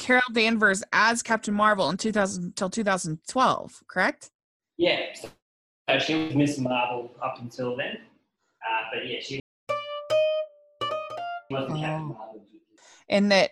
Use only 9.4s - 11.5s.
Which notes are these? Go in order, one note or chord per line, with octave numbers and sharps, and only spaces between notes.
D5
D#5
D5
D#5
D#5
F5